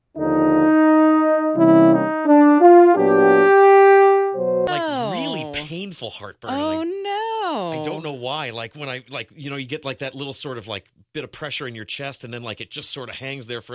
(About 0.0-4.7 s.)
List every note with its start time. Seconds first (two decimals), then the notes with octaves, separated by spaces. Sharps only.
0.17 D#2 D3 F3 D#4
1.56 C3 E3 G3 A#3 C#4 E4
1.91 D#4
2.26 D4
2.61 F4
2.95 A#2 F#3 B3 D4 G4
4.35 B2 F#3 C5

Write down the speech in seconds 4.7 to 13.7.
Like really painful heartburn. Oh Like, no! I don't know why. Like when I like you know you get like that little sort of like bit of pressure in your chest, and then like it just sort of hangs there for